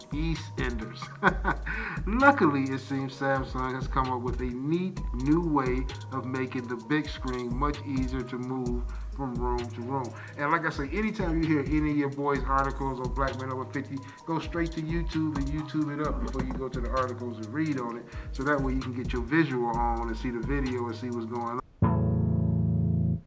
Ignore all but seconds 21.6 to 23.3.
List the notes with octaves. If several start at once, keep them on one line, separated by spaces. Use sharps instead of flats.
E2 A2 C#3 F#3